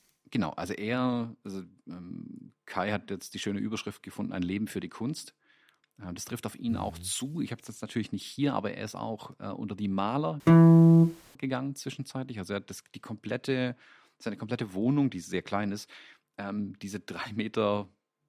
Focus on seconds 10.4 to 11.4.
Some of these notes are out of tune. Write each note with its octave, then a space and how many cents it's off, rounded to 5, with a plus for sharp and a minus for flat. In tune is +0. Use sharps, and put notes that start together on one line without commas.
E3 +5